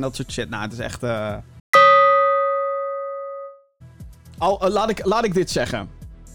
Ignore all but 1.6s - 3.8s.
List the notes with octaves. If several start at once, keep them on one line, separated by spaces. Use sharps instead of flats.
C#5 D#6 B6